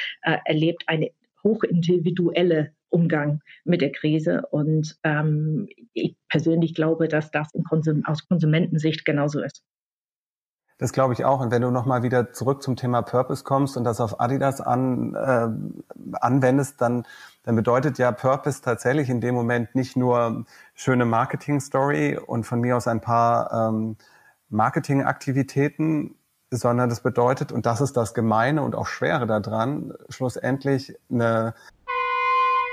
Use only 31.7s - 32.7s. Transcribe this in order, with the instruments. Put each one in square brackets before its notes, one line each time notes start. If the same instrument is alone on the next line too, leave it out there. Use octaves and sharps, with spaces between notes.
[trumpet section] B4 C6